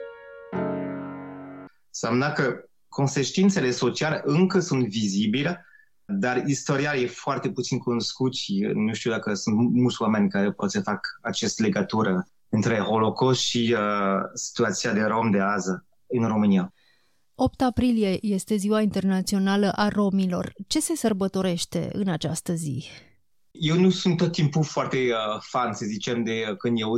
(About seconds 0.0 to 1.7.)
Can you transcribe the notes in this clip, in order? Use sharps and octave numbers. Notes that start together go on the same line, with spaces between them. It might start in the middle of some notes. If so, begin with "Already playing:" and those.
Already playing: A#4 C#5
F#2 C#3 A3 D#4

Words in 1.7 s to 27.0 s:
Înseamnă că consecințele sociale încă sunt vizibile, dar istoria e foarte puțin cunoscut și nu știu dacă sunt mulți oameni care pot să fac acest legătură între Holocaust și uh, situația de rom de azi în România. 8 aprilie este ziua internațională a romilor. Ce se sărbătorește în această zi? Eu nu sunt tot timpul foarte uh, fan, să zicem, de uh, când e o